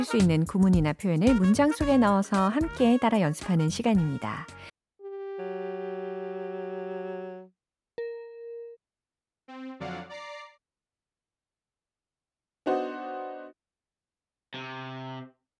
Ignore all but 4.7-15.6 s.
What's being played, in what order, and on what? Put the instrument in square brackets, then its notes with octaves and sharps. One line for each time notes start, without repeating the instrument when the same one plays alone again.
[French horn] G4
[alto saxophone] F#3
[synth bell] A#4
[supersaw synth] C4
F2 D3 F#3 D5 F5 F#5
D5 A#5 D6 C7
[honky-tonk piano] B3 D4 D#4 F#4 C5
[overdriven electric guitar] C3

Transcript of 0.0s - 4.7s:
수 있는 구문이나 표현을 문장 속에 넣어서 함께 따라 연습하는 시간입니다.